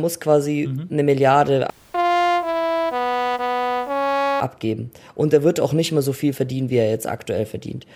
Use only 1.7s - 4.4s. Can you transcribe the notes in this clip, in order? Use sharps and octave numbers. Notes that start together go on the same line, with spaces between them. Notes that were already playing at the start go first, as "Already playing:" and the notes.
F4
E4
B3
B3
C#4